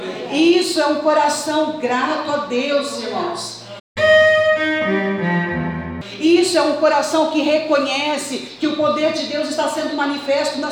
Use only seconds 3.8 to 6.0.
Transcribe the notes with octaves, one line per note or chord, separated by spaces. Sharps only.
D#5
D#4
G3
F3
E2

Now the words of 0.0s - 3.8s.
Isso é um coração grato a Deus, irmãos.